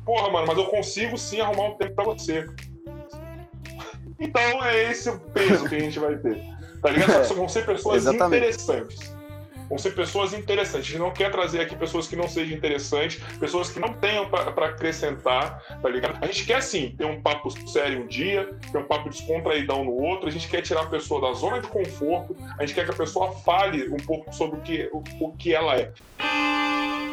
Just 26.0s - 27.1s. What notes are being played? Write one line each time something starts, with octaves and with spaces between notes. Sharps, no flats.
D4 G#4 C5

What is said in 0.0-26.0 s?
Porra, mano, mas eu consigo sim arrumar um tempo pra você. Então é esse o peso que a gente vai ter. Tá ligado? Só vão ser pessoas interessantes vão ser pessoas interessantes. A gente não quer trazer aqui pessoas que não sejam interessantes, pessoas que não tenham para acrescentar, tá ligado? A gente quer sim ter um papo sério um dia, ter um papo descontraídão no outro, a gente quer tirar a pessoa da zona de conforto, a gente quer que a pessoa fale um pouco sobre o que, o, o que ela é.